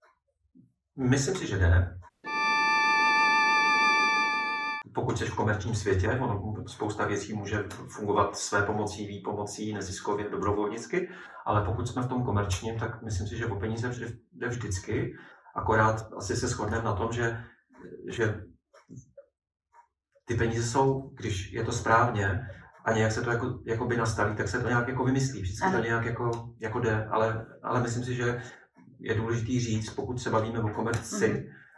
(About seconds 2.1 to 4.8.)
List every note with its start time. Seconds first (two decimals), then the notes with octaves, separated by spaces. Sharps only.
2.30 A5 D6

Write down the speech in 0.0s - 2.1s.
Myslím si, že ne.